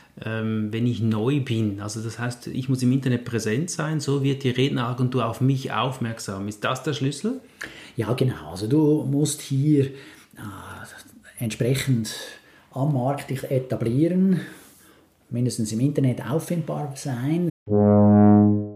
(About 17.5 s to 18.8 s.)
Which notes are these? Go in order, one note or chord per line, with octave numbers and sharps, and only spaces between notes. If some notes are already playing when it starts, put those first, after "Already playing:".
G#2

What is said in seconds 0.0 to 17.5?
ähm, wenn ich neu bin? Also das heißt, ich muss im Internet präsent sein, so wird die Redneragentur auf mich aufmerksam. Ist das der Schlüssel? Ja, genau. Also du musst hier äh, entsprechend am Markt dich etablieren, mindestens im Internet auffindbar sein.